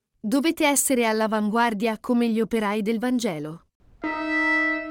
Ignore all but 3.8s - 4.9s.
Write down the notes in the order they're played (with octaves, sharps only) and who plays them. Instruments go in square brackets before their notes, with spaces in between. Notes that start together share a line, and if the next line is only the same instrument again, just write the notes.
[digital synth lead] D#4 [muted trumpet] E5